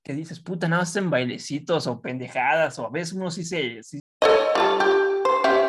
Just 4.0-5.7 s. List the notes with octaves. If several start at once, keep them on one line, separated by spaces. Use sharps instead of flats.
A4 C#5 D#5
G3 F4 A4
G4
C5
C#4 G4 E5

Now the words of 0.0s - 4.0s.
que dices, puta, no hacen bailecitos o pendejadas, o a veces uno sí se, sí